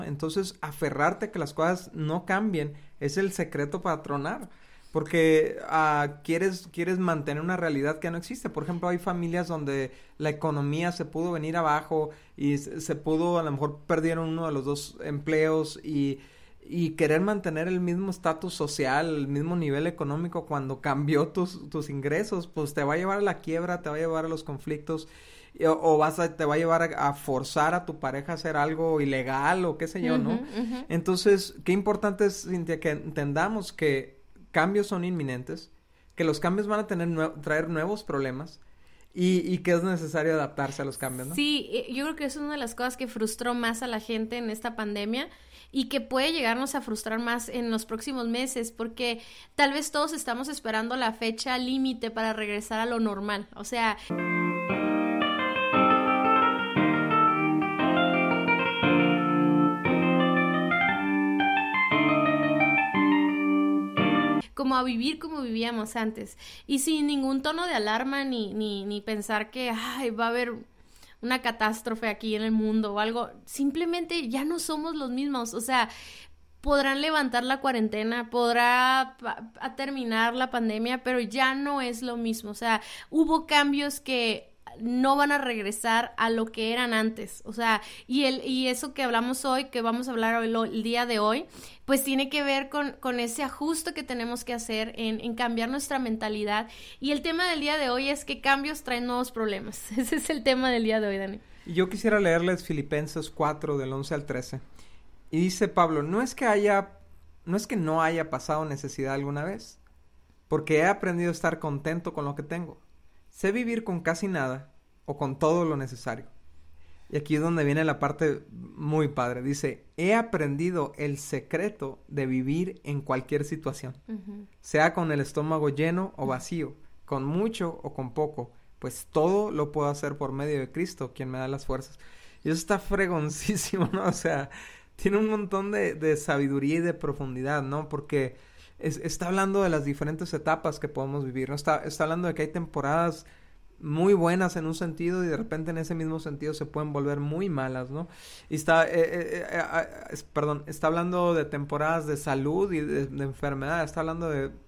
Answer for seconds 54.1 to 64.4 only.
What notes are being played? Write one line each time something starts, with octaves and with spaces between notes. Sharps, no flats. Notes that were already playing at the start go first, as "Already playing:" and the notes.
Already playing: F3 A3 D4
C5
G3 A#3 D#4
D5
C5
C5
G3 C4 D#4 A4
A4
G4
A4
C5
A#4
A#4
D#3 G3 A#3 D#4 C5
A#4
A4
G4
G4
F3 A3 C4 D#4 C5
F5
G4
A#4
A#4
C5
A#4
D3 F3 A#3 D4 C5
A#4
A4
F3 C4 D#4 A#4
C5
D5
D5
D#5
F5
G5
G3 D4 A5
G5
A5
C6
D3 A3 D#4 C6
D#5
D#5
D#5
G5
A5
G3 D4 C6
A#5
D5
D#3 G3 A#3 D4 D5
D5